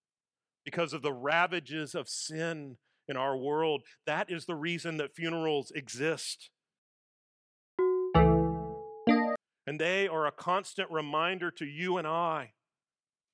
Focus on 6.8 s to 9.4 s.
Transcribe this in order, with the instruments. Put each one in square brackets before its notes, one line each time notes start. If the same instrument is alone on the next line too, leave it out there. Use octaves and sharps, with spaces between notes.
[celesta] F#4
[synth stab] C#2 E3 A3 [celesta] A4 G#5
[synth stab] A#3 D4 D#5